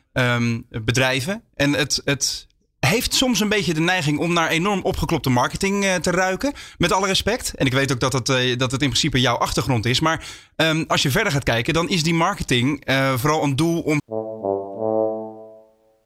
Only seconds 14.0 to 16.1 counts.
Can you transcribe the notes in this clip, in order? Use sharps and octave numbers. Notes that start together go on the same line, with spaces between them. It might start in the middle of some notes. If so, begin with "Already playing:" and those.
A2
G2
A2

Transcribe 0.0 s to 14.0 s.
um, bedrijven. En het, het heeft soms een beetje de neiging om naar enorm opgeklopte marketing uh, te ruiken. Met alle respect. En ik weet ook dat het, uh, dat het in principe jouw achtergrond is. Maar um, als je verder gaat kijken, dan is die marketing uh, vooral een doel om,